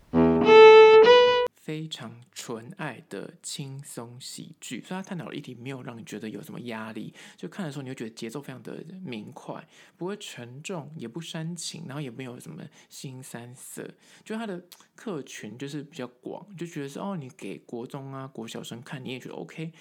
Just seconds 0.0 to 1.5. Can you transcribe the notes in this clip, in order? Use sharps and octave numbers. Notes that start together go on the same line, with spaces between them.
E2
A4
B4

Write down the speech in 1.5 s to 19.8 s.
非常纯爱的轻松喜剧，所以他探讨的议题没有让你觉得有什么压力，就看的时候你会觉得节奏非常的明快，不会沉重，也不煽情，然后也没有什么新三色，就他的 客群就是比较广，就觉得是哦，你给国中啊、国小生看你也觉得 OK，